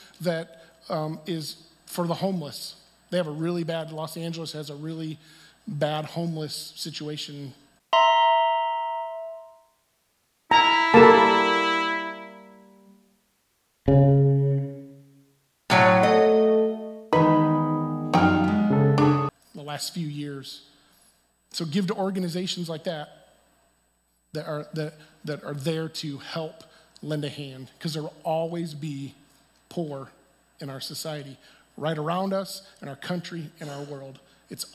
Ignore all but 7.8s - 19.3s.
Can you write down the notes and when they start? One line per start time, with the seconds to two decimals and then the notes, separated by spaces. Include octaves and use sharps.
7.93 E5 A#5 C6
10.51 E4 A#5
10.94 G3 A#3 A4 A5
13.88 C#3
15.70 A2 F#3 C#5
16.03 A3 D#5
17.13 E2 D#3 G#3 D#4 B4 B5
18.14 F#2 F3 G3 D#4 D5 F5 G5 F6
18.44 G#3 B3
18.70 C#3 A4
18.98 D4 G#4 C#5 E5